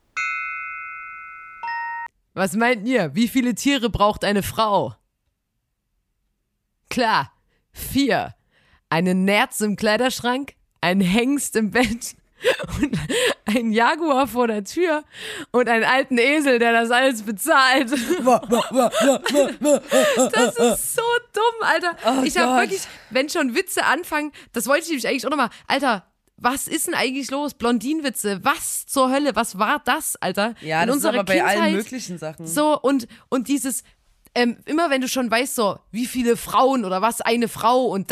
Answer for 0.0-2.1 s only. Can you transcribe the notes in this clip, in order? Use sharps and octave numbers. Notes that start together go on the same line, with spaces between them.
E6 F#6 C7 C#7 D#7 E7
A#5 A#6